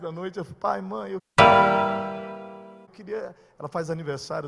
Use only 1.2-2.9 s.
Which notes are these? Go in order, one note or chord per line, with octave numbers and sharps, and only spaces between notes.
G3 A#3 E4 B4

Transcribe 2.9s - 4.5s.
queria. Ela faz aniversário